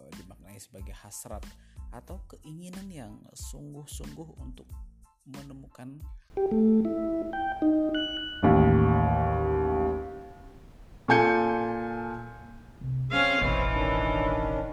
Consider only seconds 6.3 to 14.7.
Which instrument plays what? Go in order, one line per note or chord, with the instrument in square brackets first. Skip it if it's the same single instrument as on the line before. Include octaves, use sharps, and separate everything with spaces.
[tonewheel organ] G4
A3
E4
G5
D#4
F#6
[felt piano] A1 D#2
A#2 A4 G#5 G6 C#7
[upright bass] C2
[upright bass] F#3 [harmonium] C4 G#4 [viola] C#4 F5
[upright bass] E1 A1 [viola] E3 [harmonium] C5 C#5 D#5
[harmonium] D#3 C#4 D4